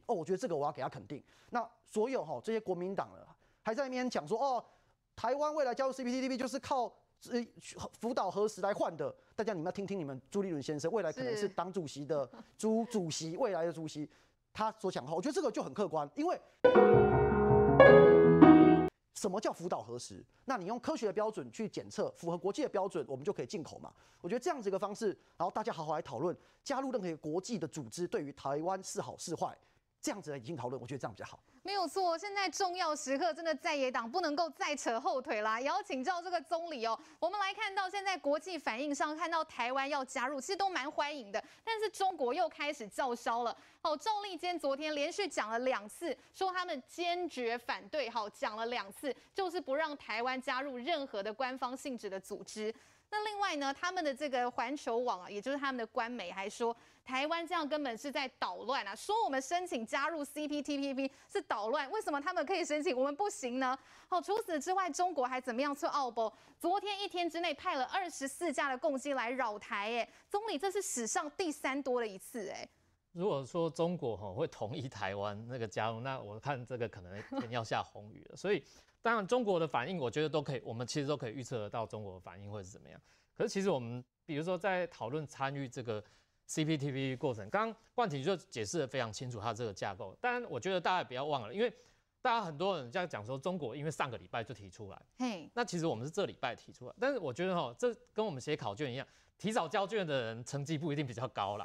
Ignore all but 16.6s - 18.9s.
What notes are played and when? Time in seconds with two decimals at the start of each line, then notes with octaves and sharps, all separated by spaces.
16.64 B4
16.75 G#3 F#4 A#4
16.93 C#2
17.12 C#2
17.31 G#3
17.50 C#2
17.68 C#3
17.80 C#5
17.86 E2 G#4 B4
18.05 E3
18.23 E2
18.42 E2 D#4 F#4
18.61 E3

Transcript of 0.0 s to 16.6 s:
哦，我觉得这个我要给他肯定。那所有哈这些国民党了，还在那边讲说哦，台湾未来加入 CPTPP 就是靠。是辅导核实来换的，大家你们要听听你们朱立伦先生未来可能是党主席的朱主席，未来的主席他所讲的话，我觉得这个就很客观，因为